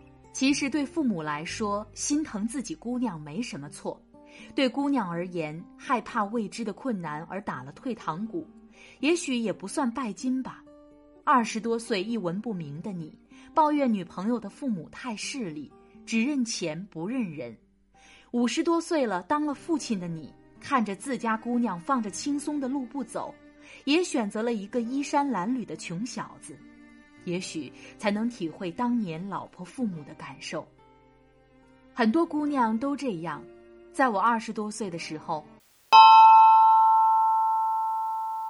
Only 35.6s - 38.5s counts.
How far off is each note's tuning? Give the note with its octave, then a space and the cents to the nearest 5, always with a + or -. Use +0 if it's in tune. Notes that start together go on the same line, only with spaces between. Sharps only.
A5 +15 C6 +25 E6 +20